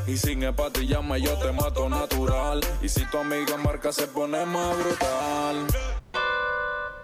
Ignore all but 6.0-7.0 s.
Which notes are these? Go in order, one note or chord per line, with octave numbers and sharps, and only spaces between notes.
B4 C5 D5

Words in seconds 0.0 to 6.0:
Y sin empatillarme yo te mato natural. Y si tu amiga marca se pone más brutal.